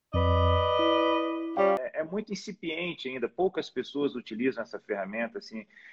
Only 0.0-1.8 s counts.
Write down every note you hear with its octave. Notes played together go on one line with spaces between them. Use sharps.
F2 B4 D5 D#5
E4
G3 C#4 F4 F5 G5